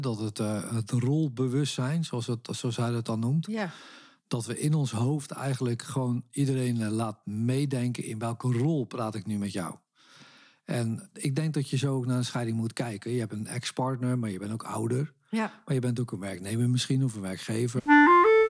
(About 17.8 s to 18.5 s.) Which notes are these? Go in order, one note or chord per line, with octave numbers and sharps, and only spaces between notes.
D4
F4
A4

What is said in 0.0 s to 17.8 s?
dat het, eh, het rolbewustzijn, zoals, het, zoals hij dat dan noemt. ja, Dat we in ons hoofd eigenlijk gewoon iedereen eh, laat meedenken in welke rol praat ik nu met jou. En ik denk dat je zo ook naar een scheiding moet kijken. Je hebt een ex-partner, maar je bent ook ouder. ja. Maar je bent ook een werknemer misschien of een werkgever.